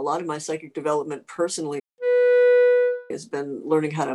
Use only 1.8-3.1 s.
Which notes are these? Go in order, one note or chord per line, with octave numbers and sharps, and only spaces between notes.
B4